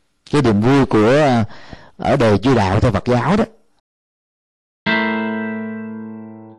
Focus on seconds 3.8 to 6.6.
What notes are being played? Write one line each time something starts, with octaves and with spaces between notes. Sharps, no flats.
A2 A3 E4 A#4 C5 E5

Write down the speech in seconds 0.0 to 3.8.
Cái niềm vui của à, ở đời chư đạo theo Phật giáo đó